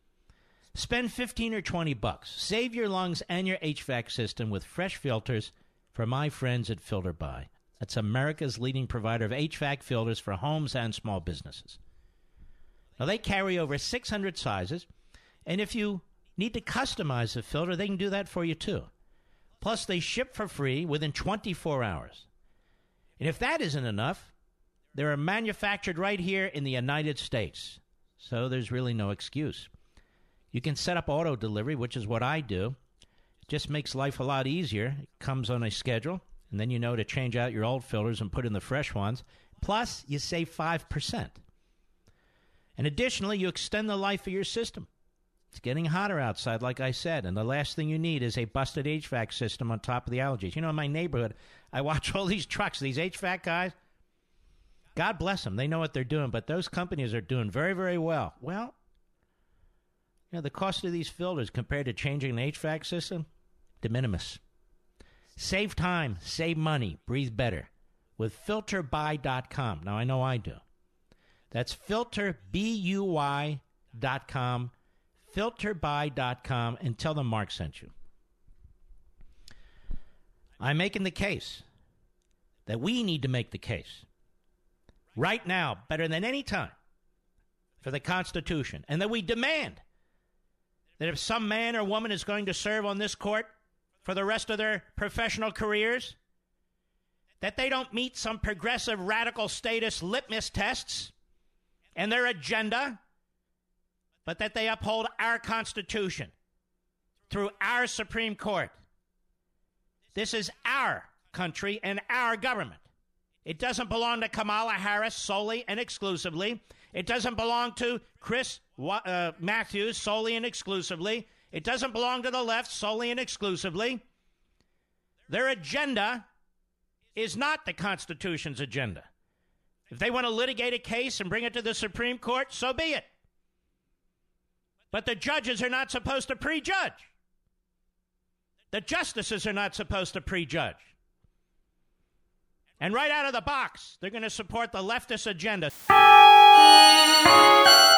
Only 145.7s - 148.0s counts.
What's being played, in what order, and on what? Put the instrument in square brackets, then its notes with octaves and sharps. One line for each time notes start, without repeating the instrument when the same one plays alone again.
[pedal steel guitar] G4 A4 [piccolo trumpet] G#5
[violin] D#4 F#6
[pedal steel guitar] F4 G#4 [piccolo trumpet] C#5
[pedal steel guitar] E5 F5 G5 [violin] F#6